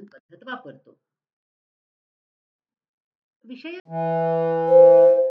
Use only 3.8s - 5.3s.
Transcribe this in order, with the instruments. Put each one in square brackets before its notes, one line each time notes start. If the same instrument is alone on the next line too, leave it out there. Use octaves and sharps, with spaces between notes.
[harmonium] E3
[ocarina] C5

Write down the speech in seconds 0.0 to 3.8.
पद्धत वापरतो. विषय